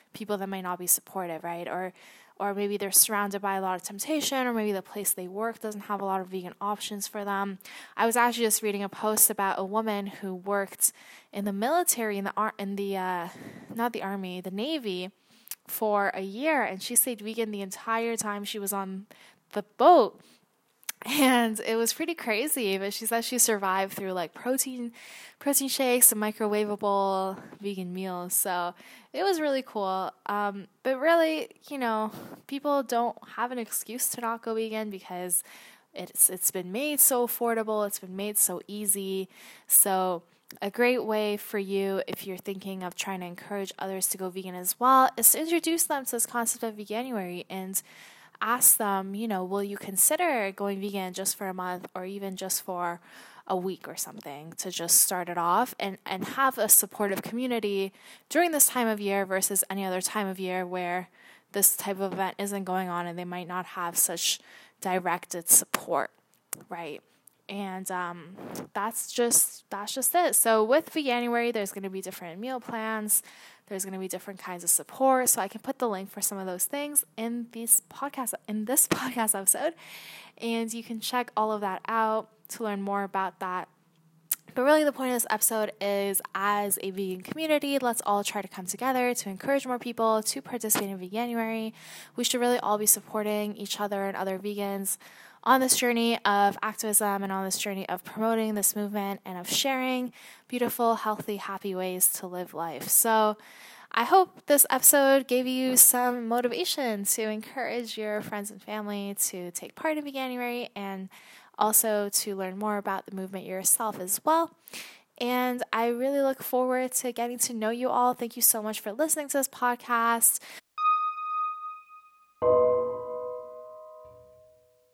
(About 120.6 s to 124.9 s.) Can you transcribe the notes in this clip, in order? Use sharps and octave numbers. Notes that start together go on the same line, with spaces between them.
D#6
B4 D#5 C6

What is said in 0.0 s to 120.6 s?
people that might not be supportive, right? Or or maybe they're surrounded by a lot of temptation or maybe the place they work doesn't have a lot of vegan options for them. I was actually just reading a post about a woman who worked in the military in the ar- in the uh, not the army, the navy for a year and she stayed vegan the entire time she was on the boat and it was pretty crazy but she said she survived through like protein protein shakes and microwavable vegan meals. So it was really cool. Um, but really you know people don't have an excuse to not go vegan because it's it's been made so affordable it's been made so easy. So a great way for you if you're thinking of trying to encourage others to go vegan as well is to introduce them to this concept of veganuary. And ask them, you know, will you consider going vegan just for a month or even just for a week or something to just start it off and, and have a supportive community during this time of year versus any other time of year where this type of event isn't going on and they might not have such directed support, right? And um, that's just that's just it. So with Veganuary, there's going to be different meal plans. There's going to be different kinds of support. So I can put the link for some of those things in this podcast in this podcast episode, and you can check all of that out to learn more about that but really, the point of this episode is as a vegan community, let's all try to come together to encourage more people to participate in Veganuary. We should really all be supporting each other and other vegans on this journey of activism and on this journey of promoting this movement and of sharing beautiful, healthy, happy ways to live life. So, I hope this episode gave you some motivation to encourage your friends and family to take part in Veganuary and also to learn more about the movement yourself as well. And I really look forward to getting to know you all. Thank you so much for listening to this podcast.